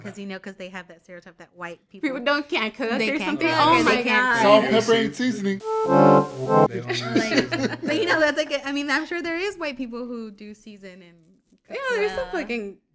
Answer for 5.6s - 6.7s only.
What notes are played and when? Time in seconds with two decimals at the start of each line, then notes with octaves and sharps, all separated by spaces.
5.61 A4
5.87 D3 G3 C#4 F4 A4 C5
6.32 C3
6.47 D3 E3 G#3 C4 A4 C5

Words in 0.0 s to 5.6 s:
because you know, because they have that stereotype that white people. People don't can't cook They or can't something. cook Oh my god! Salt, pepper, and seasoning.